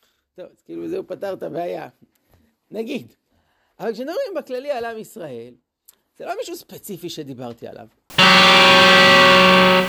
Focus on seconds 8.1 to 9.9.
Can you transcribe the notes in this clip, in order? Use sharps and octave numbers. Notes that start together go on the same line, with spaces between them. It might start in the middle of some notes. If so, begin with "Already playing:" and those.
F#3 G4